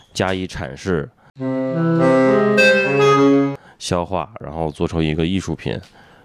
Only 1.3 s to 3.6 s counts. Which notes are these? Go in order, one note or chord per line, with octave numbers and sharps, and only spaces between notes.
C3
E3
C3
G#3
G3 C5
C#3
G#4
C#3